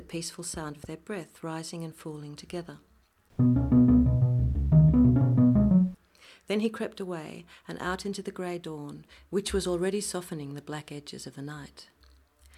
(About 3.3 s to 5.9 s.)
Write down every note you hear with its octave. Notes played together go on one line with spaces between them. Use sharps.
B2 B3
C#2 C#4
B2 B3
C#2 B3
B2
B2
C#2
C#2
C#2 D#3
C#2
B3
B2
B2 C#4
B2 B3
C#2 G#3
F#3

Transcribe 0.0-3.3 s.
peaceful sound of their breath rising and falling together.